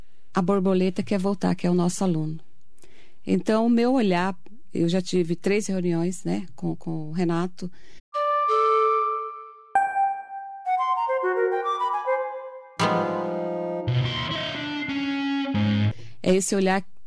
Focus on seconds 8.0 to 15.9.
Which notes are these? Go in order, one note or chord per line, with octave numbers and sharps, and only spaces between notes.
D5 D6
A4
G5
F#5
C6
A#5
C5
F#4
A#4
G5
D6
B5
G#5
C5
F3 G3 G#3 B3 D#4
B2
D#2 C6
E4 D#5
D4
C#4
G#2